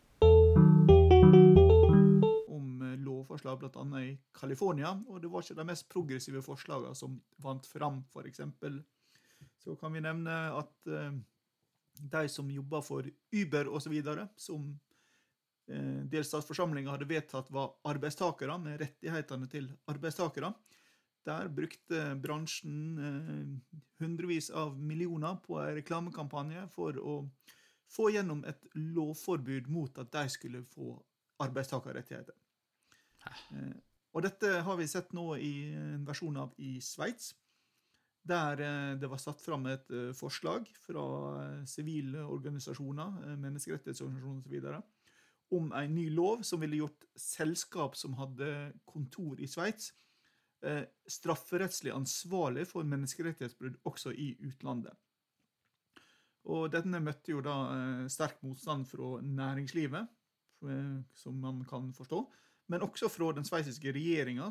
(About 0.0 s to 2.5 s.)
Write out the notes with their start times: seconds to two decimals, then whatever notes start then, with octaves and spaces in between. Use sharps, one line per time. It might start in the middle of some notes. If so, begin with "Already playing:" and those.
0.22 E2 A4
0.56 D#3 F#3
0.89 E2 G4
1.11 F#4
1.23 D#3 F#3
1.33 F#4
1.56 E2 G4
1.70 A4
1.83 G4
1.89 D#3 G3
2.23 A4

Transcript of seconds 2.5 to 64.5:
om eh, lovforslag, bl.a. i California. Og det var ikke de mest progressive forslagene som vant fram, f.eks. Så kan vi nevne at eh, de som jobber for Uber osv., som eh, delstatsforsamlinga hadde vedtatt var arbeidstakere, med rettighetene til arbeidstakere, der brukte bransjen hundrevis av millioner på en reklamekampanje for å få gjennom et lovforbud mot at de skulle få arbeidstakerrettigheter. Eh, og dette har vi sett nå i en versjon av i Sveits, der eh, det var satt fram et eh, forslag fra sivile organisasjoner, menneskerettighetsorganisasjoner osv., om en ny lov som ville gjort selskap som hadde kontor i Sveits, strafferettslig ansvarlig for menneskerettighetsbrudd også i utlandet. Og denne møtte jo da eh, sterk motstand fra næringslivet, eh, som man kan forstå, men også fra den sveitsiske regjeringa,